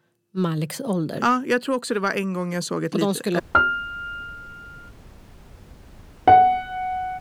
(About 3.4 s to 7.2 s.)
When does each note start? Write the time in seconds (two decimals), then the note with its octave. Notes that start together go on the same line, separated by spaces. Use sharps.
3.55 F6
6.28 F#5